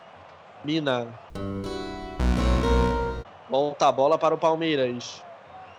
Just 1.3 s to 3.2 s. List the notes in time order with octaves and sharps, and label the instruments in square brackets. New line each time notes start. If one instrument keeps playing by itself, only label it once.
[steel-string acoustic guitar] G2
E4 F#4
[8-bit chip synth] B1
[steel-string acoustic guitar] A2 C4 C#5
A#4 C5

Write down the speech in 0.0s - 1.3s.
Mina.